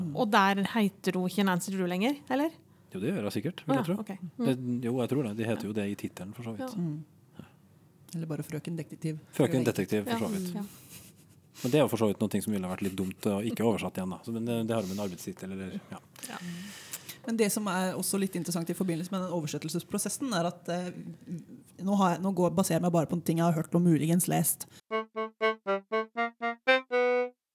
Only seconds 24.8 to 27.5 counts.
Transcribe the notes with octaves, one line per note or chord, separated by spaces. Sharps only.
A3
A3
A3
G3
A3
A#3
A#3
C4
B3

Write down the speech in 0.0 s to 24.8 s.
Og der heter hun ikke Nancy Drew lenger, eller? Jo, det gjør jeg sikkert, vil jeg tro. Okay. Mm. Det, jo, jeg tror det. De heter jo det i tittelen, for så vidt. Ja. Eller bare Frøken detektiv. Frøken detektiv, for så vidt. Ja. Men det er jo for så vidt noe som ville vært litt dumt å ikke oversatt igjen. da. Så, men det, det har jo med en arbeidstittel eller ja. Men det som er også litt interessant i forbindelse med den oversettelsesprosessen, er at eh, nå, har jeg, nå går, baserer jeg meg bare på ting jeg har hørt og muligens lest.